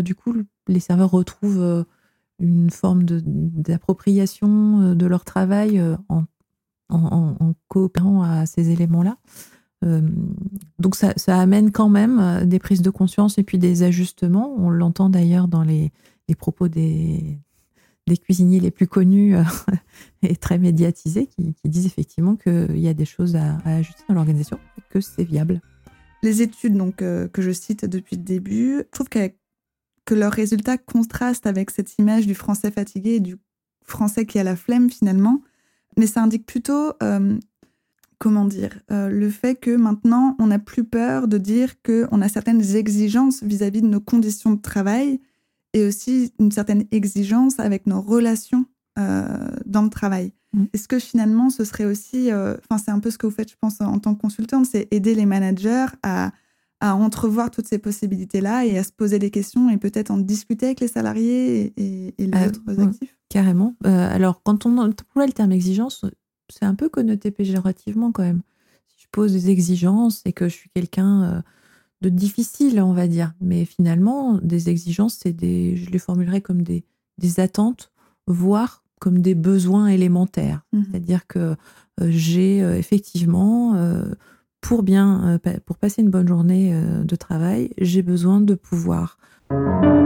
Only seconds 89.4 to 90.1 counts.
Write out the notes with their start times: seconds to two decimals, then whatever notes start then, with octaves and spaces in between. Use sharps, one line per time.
89.50 C#3
89.66 F#2
89.83 C#3 D4